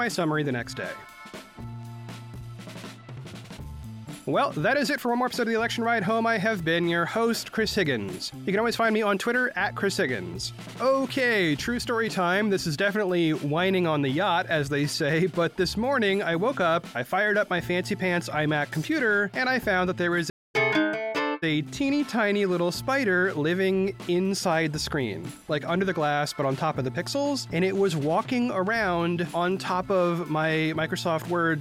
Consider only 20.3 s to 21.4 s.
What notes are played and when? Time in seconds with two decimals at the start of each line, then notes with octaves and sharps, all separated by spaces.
20.55 C3 G#4 A4
20.72 G#3 D#4
20.93 A3
21.15 D4 A4 B4 C5